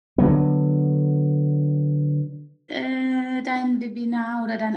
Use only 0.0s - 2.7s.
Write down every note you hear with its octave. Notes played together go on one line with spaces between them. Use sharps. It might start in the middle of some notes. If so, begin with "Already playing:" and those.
D3 F#3 B3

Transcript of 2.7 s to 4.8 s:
äh, dein Webinar oder dein